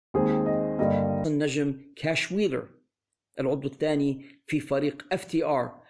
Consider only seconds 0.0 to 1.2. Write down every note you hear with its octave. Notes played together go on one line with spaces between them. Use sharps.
D#2 D#3 G#3 C4 G#4
D#5
G2 D3 G3 A#3 D#5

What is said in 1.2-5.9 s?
النجم كاش ويلر العضو الثاني في فريق FTR